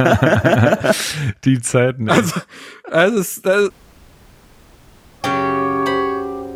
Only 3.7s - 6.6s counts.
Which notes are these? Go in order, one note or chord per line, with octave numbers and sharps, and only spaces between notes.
F#2 C#3 F#3 G4 C#5
C5 B5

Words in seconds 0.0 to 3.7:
Die Zeiten. Also, also,